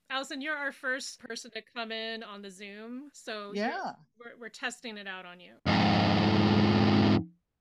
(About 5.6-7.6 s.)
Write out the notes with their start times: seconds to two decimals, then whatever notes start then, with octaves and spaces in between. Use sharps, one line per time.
5.67 F2 G#2